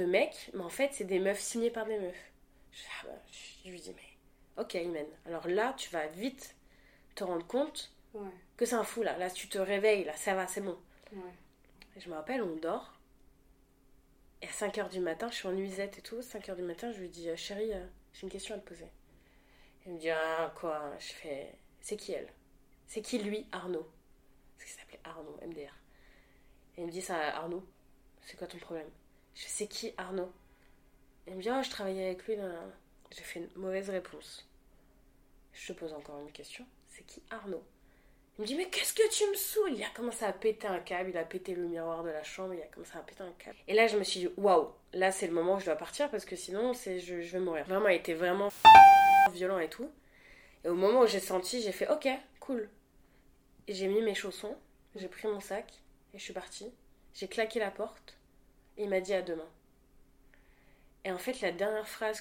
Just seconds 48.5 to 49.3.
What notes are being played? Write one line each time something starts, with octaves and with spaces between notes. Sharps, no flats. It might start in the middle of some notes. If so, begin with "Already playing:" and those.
A5
G5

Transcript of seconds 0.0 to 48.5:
mecs, mais en fait, c'est des meufs signées par des meufs. Je, ah bah, je lui dis, mais ok, Imen. Alors là, tu vas vite te rendre compte Ouais, que c'est un fou là. Là, tu te réveilles, là, ça va, c'est bon. ouais. Et je me rappelle, on dort. Et à 5h du matin, je suis en nuisette et tout. 5h du matin, je lui dis euh, Chérie, euh, j'ai une question à te poser. Elle me dit Ah, quoi? Je fais C'est qui elle? C'est qui lui, Arnaud? Parce qu'il s'appelait Arnaud, MDR. Et elle me dit Ça, Arnaud, c'est quoi ton problème? Je fais C'est qui Arnaud? Elle me dit Oh, je travaillais avec lui. J'ai fait une mauvaise réponse. Je te pose encore une question C'est qui Arnaud? Il me dit mais qu'est-ce que tu me saoules? Il a commencé à péter un câble, il a pété le miroir de la chambre, il a commencé à péter un câble. Et là je me suis dit waouh, là c'est le moment où je dois partir parce que sinon c'est je, je vais mourir. Vraiment il était vraiment